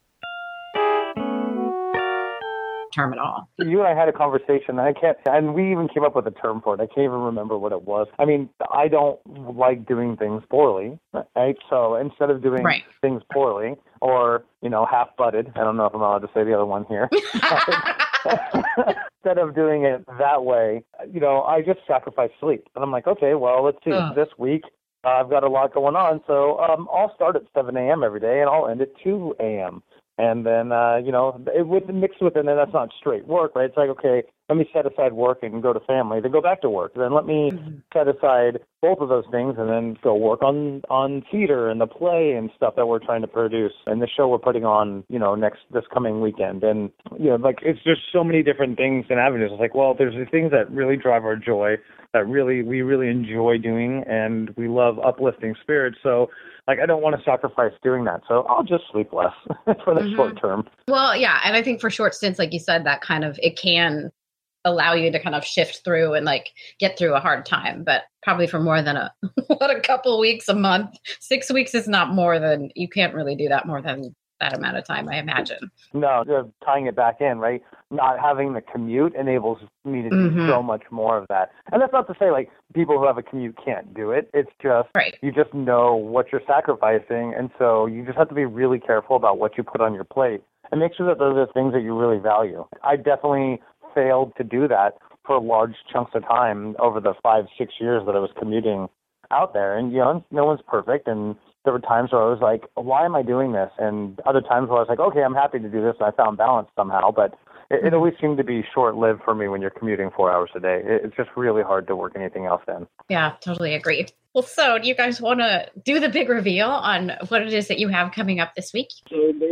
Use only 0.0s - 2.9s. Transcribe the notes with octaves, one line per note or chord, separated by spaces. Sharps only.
F5
E4 G4 G#4 D5
A3 B3 C#4
F#4
A#4 D5 F5
A4 G5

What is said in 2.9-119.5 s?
term at all. You and I had a conversation. and I can't, and we even came up with a term for it. I can't even remember what it was. I mean, I don't like doing things poorly, right? So instead of doing right. things poorly or, you know, half butted, I don't know if I'm allowed to say the other one here. instead of doing it that way, you know, I just sacrifice sleep. And I'm like, okay, well, let's see. This week, uh, I've got a lot going on, so um, I'll start at 7 a.m. every day, and I'll end at 2 a.m and then uh, you know it with mixed with it, and that's not straight work, right? It's like okay, let me set aside work and go to family, then go back to work, then let me mm-hmm. set aside both of those things, and then go work on on theater and the play and stuff that we're trying to produce, and the show we're putting on, you know, next this coming weekend, and you know, like it's just so many different things and avenues. It's like, well, there's the things that really drive our joy, that really we really enjoy doing, and we love uplifting spirits, so like I don't want to sacrifice doing that. So I'll just sleep less for the mm-hmm. short term. Well, yeah, and I think for short stints, like you said, that kind of it can allow you to kind of shift through and like get through a hard time but probably for more than a what a couple weeks a month six weeks is not more than you can't really do that more than that amount of time, I imagine. No, tying it back in, right? Not having the commute enables me to do mm-hmm. so much more of that. And that's not to say like people who have a commute can't do it. It's just right. you just know what you're sacrificing, and so you just have to be really careful about what you put on your plate and make sure that those are things that you really value. I definitely failed to do that for large chunks of time over the five, six years that I was commuting out there. And you know, no one's perfect, and there were times where I was like, why am I doing this? And other times where I was like, okay, I'm happy to do this, and I found balance somehow. But it, it mm-hmm. always seemed to be short lived for me when you're commuting four hours a day. It, it's just really hard to work anything else in. Yeah, totally agree. Well, so do you guys want to do the big reveal on what it is that you have coming up this week? So